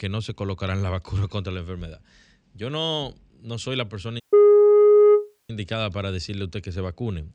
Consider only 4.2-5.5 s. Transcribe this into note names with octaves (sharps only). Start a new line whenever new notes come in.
G#4